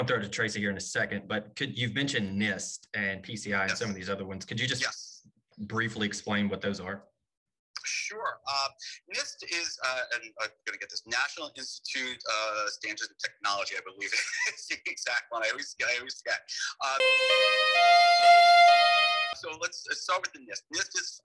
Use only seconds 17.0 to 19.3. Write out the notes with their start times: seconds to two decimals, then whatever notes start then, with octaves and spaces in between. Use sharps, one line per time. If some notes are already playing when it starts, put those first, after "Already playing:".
Already playing: C5
17.29 D#5
17.75 F5
18.22 F5
18.68 D#5